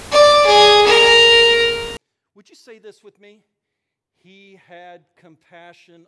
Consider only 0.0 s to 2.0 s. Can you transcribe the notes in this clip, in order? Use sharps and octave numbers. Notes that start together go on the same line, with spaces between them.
D5
G#4
A#4